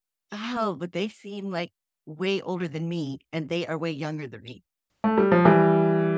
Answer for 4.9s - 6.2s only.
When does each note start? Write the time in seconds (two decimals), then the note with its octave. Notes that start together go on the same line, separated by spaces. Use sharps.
5.04 A3
5.18 G3
5.32 F3
5.45 E3 G3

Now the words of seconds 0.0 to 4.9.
oh, but they seem like way older than me and they are way younger than me.